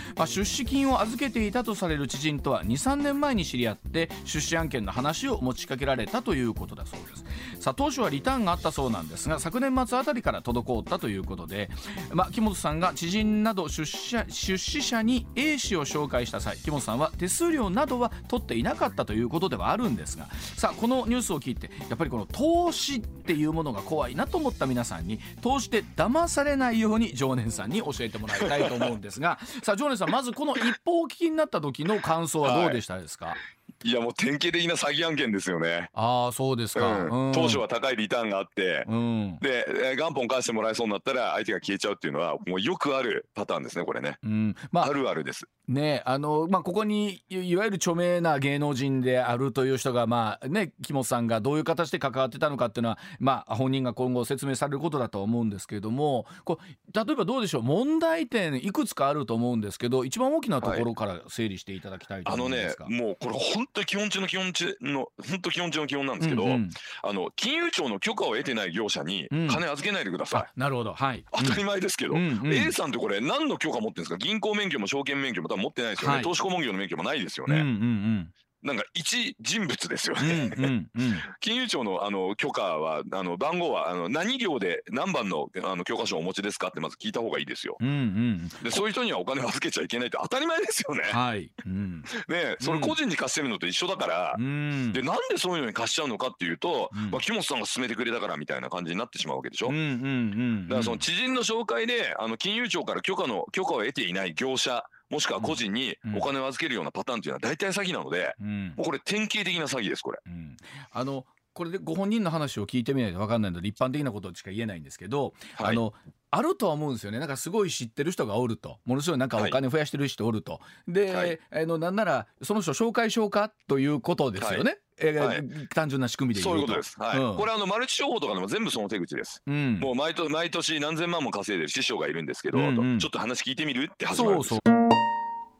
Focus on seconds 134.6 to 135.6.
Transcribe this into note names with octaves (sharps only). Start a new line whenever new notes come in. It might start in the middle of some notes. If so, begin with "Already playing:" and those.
A#3
A#5